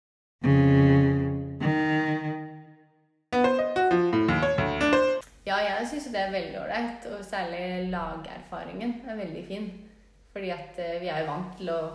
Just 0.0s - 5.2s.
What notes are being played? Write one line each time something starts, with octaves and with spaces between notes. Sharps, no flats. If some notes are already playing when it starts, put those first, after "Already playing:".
F2 C#3
D#3
B3
C5
D#5
F#4
F3
A2
D#2
C#5
D2
D4
C5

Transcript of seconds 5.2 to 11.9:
Ja, jeg syns det er veldig ålreit. Og særlig lagerfaringen er veldig fin. Fordi at eh, vi er jo vant til å